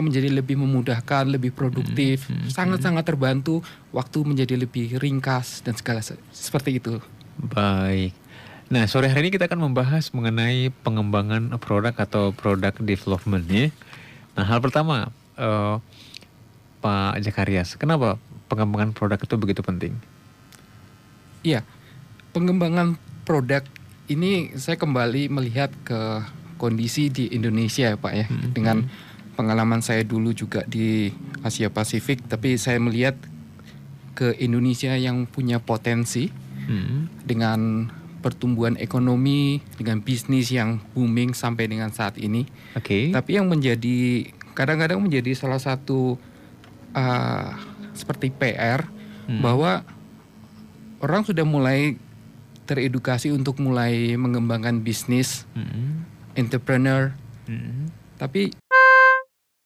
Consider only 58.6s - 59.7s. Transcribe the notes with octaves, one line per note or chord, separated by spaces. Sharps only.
C5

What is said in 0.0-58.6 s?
menjadi lebih memudahkan, lebih produktif, hmm, hmm, sangat-sangat hmm, terbantu, waktu menjadi lebih ringkas dan segala seperti itu. Baik. Nah, sore hari ini kita akan membahas mengenai pengembangan produk atau product development ya. Nah, hal pertama, uh, Pak Jakarias, kenapa pengembangan produk itu begitu penting? Iya, pengembangan produk ini saya kembali melihat ke kondisi di Indonesia ya Pak ya, hmm. dengan pengalaman saya dulu juga di Asia Pasifik, tapi saya melihat ke Indonesia yang punya potensi hmm. dengan pertumbuhan ekonomi dengan bisnis yang booming sampai dengan saat ini. Oke. Okay. Tapi yang menjadi kadang-kadang menjadi salah satu uh, seperti PR hmm. bahwa orang sudah mulai teredukasi untuk mulai mengembangkan bisnis, hmm. entrepreneur. Hmm. Tapi